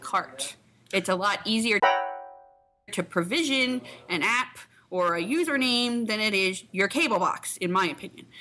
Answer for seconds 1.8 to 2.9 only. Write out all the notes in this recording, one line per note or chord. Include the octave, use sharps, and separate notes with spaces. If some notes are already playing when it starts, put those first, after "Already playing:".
C#5 E5 F#5 G5 A#5 B5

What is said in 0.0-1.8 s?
carte. It's a lot easier